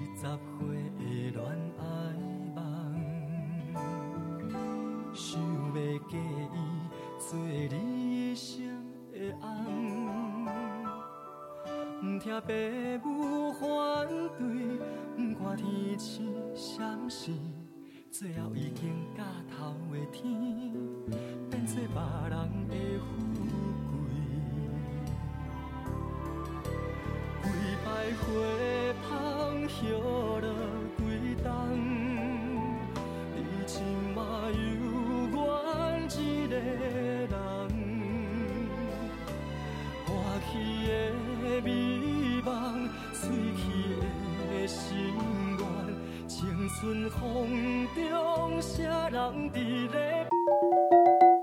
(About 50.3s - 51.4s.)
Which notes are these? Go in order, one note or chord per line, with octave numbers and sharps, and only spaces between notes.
F4 A#5
D5 G#5
F4
D5 F#5
F4 F5
D5 F#5
F4 F#5